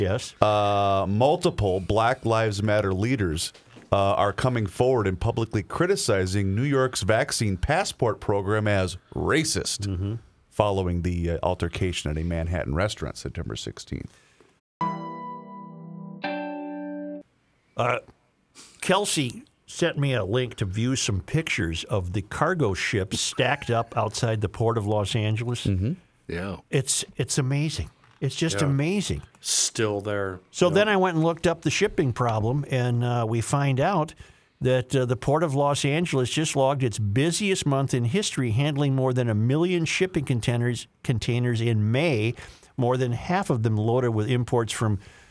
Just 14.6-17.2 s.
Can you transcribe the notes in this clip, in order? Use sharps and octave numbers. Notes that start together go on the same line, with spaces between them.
E3 G3 A#3 B5
F#3 D4 G5 A5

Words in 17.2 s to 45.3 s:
Uh, Kelsey sent me a link to view some pictures of the cargo ships stacked up outside the port of Los Angeles. Mm-hmm. Yeah. It's it's amazing. It's just Yeah. amazing. Still there. So then I went and looked up the shipping problem, and uh, we find out that uh, the Port of Los Angeles just logged its busiest month in history, handling more than a million shipping containers containers in May, more than half of them loaded with imports from